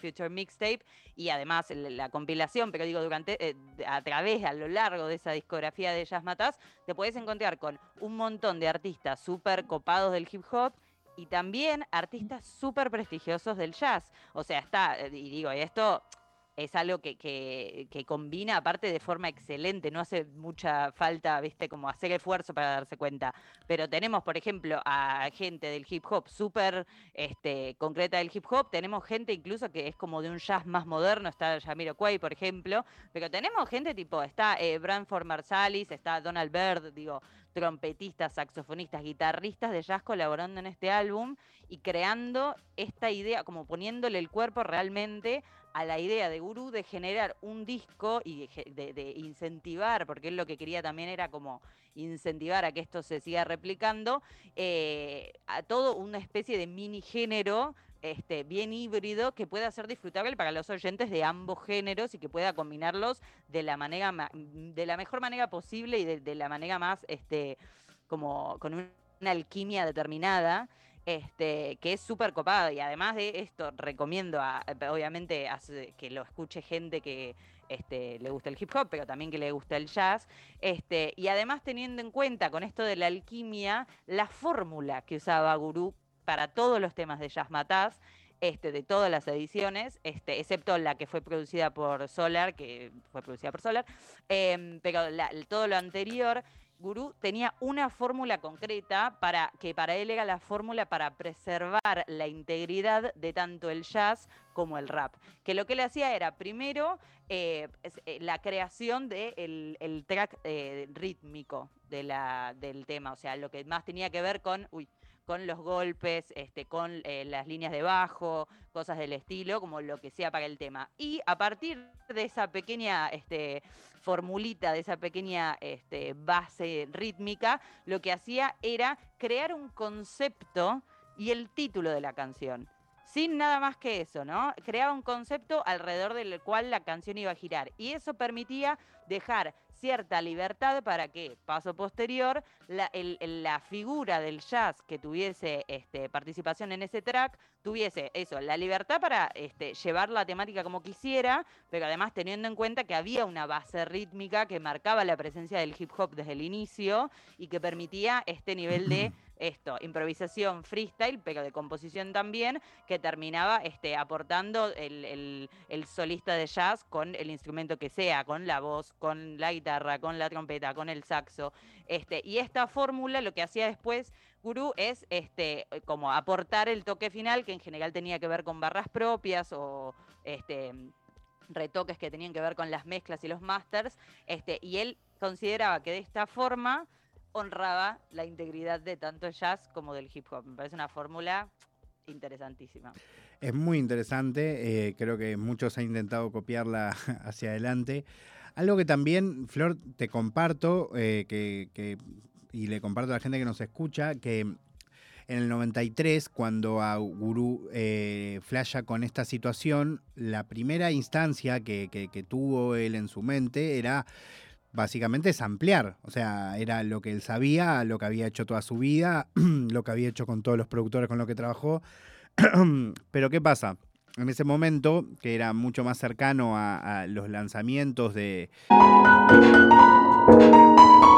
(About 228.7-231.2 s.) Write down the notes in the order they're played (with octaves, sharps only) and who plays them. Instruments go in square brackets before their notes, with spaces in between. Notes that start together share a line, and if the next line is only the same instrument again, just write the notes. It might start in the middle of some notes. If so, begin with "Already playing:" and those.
Already playing: [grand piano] G#3 B3 F#4 [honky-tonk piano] F#5 G#5 A#5
[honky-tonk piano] B5
F#6
[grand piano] A#3 C#4 F4 B4 [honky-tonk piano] F#6
[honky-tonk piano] F#6
A#5
B5
[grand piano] A#3 D#4 G#4 B4
[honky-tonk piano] A#5
B5
C#6